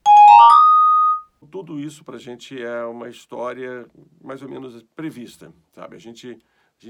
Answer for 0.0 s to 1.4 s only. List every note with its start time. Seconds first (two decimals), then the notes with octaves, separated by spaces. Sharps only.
0.06 G#5
0.17 G#5
0.28 A#5
0.39 D6
0.50 D#6